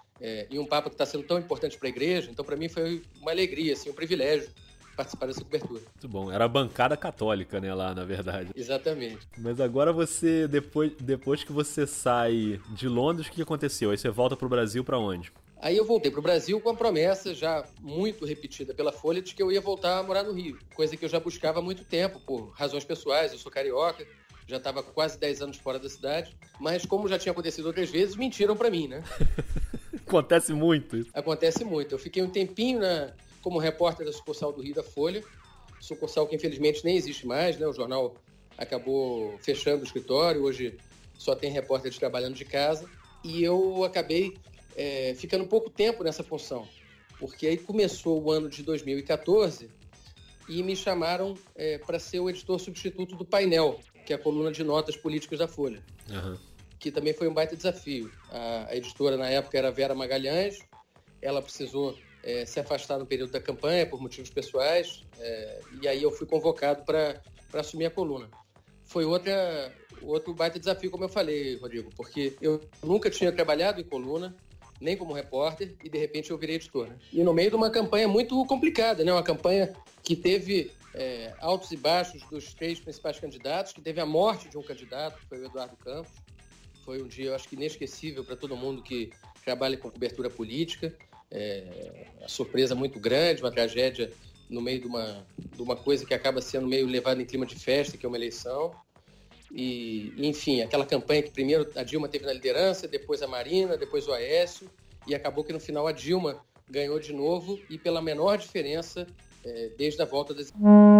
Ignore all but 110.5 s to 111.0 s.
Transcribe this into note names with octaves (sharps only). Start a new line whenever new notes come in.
G#3